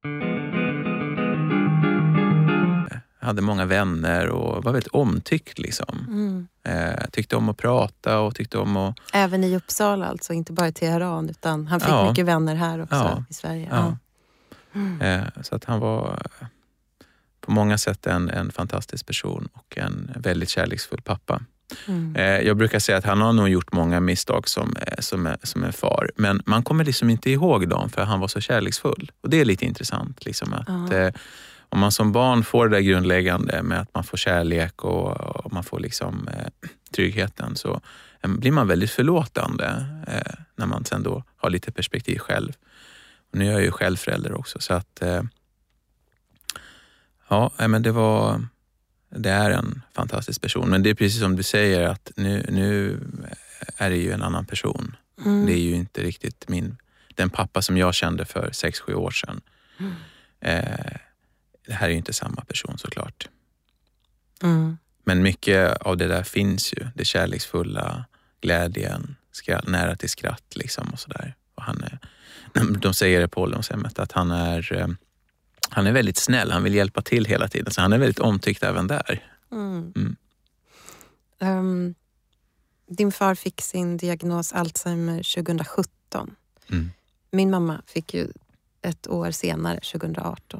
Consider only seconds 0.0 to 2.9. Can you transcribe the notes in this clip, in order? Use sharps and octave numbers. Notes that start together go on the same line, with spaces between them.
D3
F3 G#3 B3
D3
F3 G#3 B3
D3
F3 G#3 B3
D3
F3 G#3 B3
D#3
G3 D4 F4 G#4
D#3
G3 D4 F4 G#4
D#3
G3 D4 F4 G#4
D#3
G3 D4 F4 G#4
F3